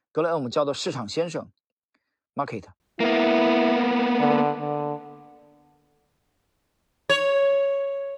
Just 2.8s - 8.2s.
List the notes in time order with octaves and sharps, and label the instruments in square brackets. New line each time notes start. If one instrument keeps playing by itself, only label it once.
[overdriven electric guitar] A#3 B3 [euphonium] E4
[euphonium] D3
D3
[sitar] C#5